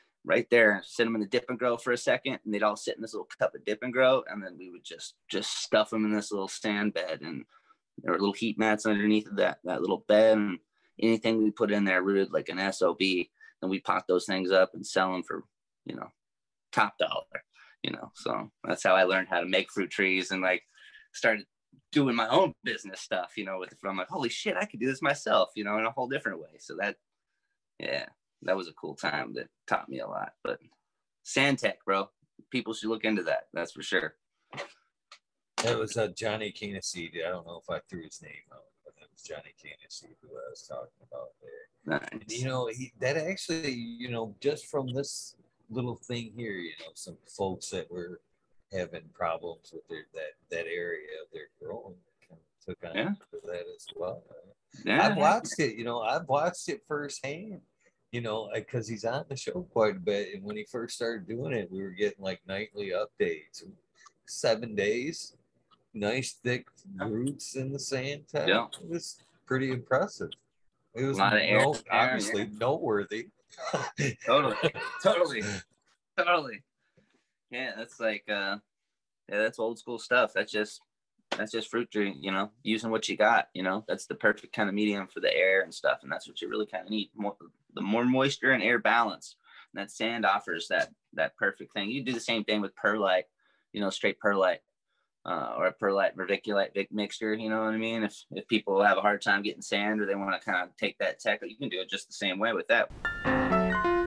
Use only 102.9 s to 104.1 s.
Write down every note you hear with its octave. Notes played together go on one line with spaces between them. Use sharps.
F6 A6
G#1 D2 C4 A6
F#3 A4 E5 E6
C6 F#6 A#6
F4